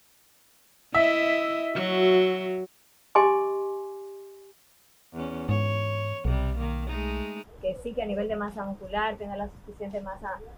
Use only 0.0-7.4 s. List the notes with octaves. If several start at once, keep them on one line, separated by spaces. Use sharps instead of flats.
E4 D#5 E5
F#3 F#4
G4 D#5 G#5 C6 D6
E2 C#4
G#2 C#5
B1 C3 G3
D#3 A#3
G#3 A3 D#4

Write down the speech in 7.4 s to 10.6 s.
que sí que a nivel de masa muscular tenga la suficiente masa